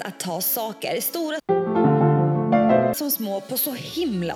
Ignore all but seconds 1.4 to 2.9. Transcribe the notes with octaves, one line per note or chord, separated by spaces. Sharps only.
F3 G4
A3
F4 A4
D3
D3 F4 A4
F3
A3
A3 D5 F5
B2 C5 E5